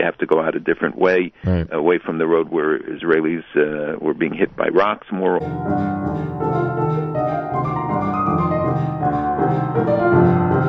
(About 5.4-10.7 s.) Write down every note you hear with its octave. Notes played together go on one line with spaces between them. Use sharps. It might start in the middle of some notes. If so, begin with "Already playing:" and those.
Already playing: F1 D#2 D3 A#4
A1 G2 D3
F1 D#2 D3
C2 C3 D#3 A4
F4
F4
D#2 D#3 A4
A#4
D#2 D3 D#5
G5
F5
D2 C3 D#3 C6
D6
A#5
A1 G2 D3 C6
D6
D#6
F1 F2 D#3 D6
C6
D#5
C2 C3 D#3
D2 D3
C2 C3 D#3
A#1 A2 A#4
D5
F4
G1 F2 C3
C3 D#3